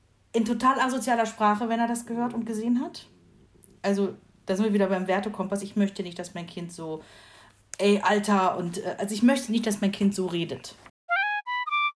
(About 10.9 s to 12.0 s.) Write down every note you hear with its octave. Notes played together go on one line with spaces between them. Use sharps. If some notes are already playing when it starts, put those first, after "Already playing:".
F5
G5
G#5
B5
D#6
D6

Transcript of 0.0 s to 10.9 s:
in total asozialer Sprache, wenn er das gehört und gesehen hat. Also, da sind wir wieder beim Wertekompass. Ich möchte nicht, dass mein Kind so, ey, Alter, und äh, also ich möchte nicht, dass mein Kind so redet.